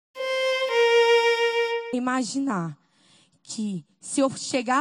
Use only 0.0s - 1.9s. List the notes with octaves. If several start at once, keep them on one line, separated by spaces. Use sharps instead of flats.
C5
A#4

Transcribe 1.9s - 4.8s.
imaginar que se eu chegar